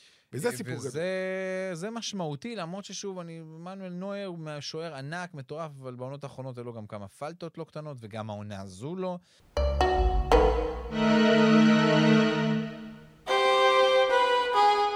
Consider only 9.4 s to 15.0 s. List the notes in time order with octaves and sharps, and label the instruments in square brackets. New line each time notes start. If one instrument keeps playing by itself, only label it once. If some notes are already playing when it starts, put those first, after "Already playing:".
[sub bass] C#2 [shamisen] D5
[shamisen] F#4
[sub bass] G#1
F#1
[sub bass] A#1 [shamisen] D#3 A3 B4
[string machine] D#3 A3 A#4 D#5 E5 F#6
[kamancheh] G4 C5
B4
G#4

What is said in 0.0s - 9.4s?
וזה סיפור גדול. וזה זה משמעותי, למרות ששוב, אני, מנואל נויר הוא שוער ענק, מטורף, אבל בעונות האחרונות היו לו גם כמה פלטות לא קטנות, וגם העונה הזו לו